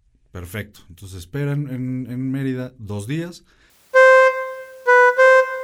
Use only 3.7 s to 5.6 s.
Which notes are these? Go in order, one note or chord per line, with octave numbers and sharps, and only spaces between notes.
C5
B4
C5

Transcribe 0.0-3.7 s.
Perfecto. Entonces esperan en, en Mérida dos días